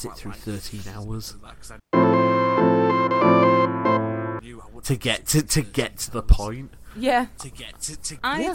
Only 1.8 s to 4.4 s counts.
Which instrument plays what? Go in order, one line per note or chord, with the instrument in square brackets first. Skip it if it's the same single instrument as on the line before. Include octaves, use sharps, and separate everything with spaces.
[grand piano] A2 F3 C4 [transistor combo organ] C5
[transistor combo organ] A4
C5
[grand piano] A2 F3 C4 [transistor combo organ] A4
[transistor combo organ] C5
C5
[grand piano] A2 F3 C4 [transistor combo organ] D5
[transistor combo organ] C5
[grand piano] A2 [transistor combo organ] C5